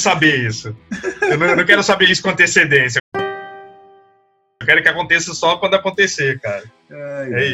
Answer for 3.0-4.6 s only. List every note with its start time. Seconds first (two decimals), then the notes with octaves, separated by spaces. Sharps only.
3.14 G4 D#5